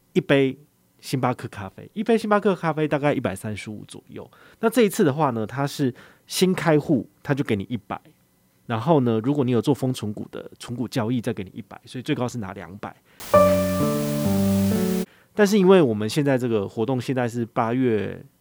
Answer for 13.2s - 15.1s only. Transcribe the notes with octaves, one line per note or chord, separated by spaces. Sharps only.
F#2 D5 D6
D3 A3
G2
F#3 A3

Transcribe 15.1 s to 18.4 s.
但是因为我们现在这个活动现在是八月